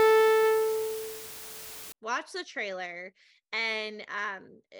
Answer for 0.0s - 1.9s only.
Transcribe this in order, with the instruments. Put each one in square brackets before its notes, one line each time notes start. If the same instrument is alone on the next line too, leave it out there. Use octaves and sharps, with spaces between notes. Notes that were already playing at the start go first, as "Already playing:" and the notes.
Already playing: [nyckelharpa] A4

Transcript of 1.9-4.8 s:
Watch the trailer and um